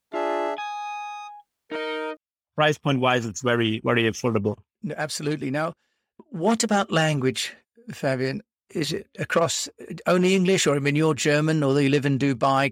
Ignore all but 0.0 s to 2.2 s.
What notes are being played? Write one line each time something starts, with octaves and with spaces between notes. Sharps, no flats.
D4 F4 G#4 E5
G#5 D#6
D#4 A#4 D#5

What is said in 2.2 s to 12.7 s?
price point wise, it's very, very affordable. No, absolutely. Now, what about language, Fabian? Is it across only English or I mean, you're German, although you live in Dubai,